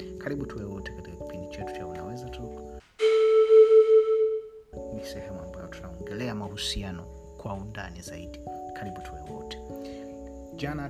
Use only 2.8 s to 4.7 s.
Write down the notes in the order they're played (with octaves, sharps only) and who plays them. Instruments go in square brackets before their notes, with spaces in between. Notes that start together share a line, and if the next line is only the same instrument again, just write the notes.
[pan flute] A4